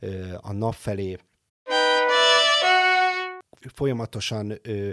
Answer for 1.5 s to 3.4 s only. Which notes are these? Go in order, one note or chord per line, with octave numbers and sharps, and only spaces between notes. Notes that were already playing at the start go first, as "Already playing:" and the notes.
D#4 B4 G5
D5 E5
F#4 F#5